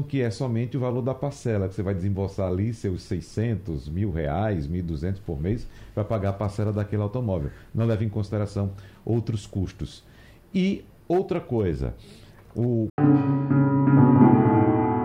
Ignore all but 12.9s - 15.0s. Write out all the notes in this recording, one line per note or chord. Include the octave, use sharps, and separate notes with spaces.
D3
C#3
C#3
C#3
B2
B2
A2
G#2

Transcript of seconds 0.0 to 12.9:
que é somente o valor da parcela, que você vai desembolsar ali seus 600, mil reais, 1.200 por mês para pagar a parcela daquele automóvel. Não leva em consideração outros custos. E outra coisa, o